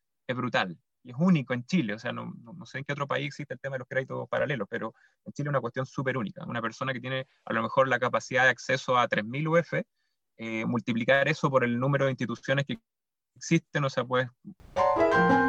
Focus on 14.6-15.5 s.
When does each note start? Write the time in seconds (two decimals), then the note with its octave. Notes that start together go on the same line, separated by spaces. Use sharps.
14.76 C#5 D5 F#5 A5 A#5 C6
14.96 E4 G#4 A#4 E5
15.11 F3 A#4 G5 C6 G6
15.29 C4 A#4 G#5 C6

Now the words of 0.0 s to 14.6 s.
es brutal y es único en Chile, o sea, no, no, sé en qué otro país existe el tema de los créditos paralelos, pero en Chile es una cuestión súper única. Una persona que tiene a lo mejor la capacidad de acceso a 3.000 UF, eh, multiplicar eso por el número de instituciones que existen, o sea, puedes